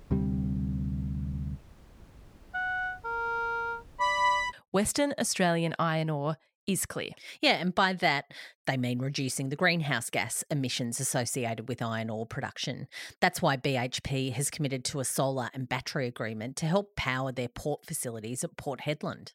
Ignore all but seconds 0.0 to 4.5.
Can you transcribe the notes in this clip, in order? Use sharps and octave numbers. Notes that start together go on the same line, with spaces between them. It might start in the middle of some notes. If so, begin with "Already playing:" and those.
D2 C3 G3
F#5
A#4
D5 B5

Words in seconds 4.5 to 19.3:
Western Australian iron ore is clear. Yeah, and by that, they mean reducing the greenhouse gas emissions associated with iron ore production. That's why BHP has committed to a solar and battery agreement to help power their port facilities at Port Hedland.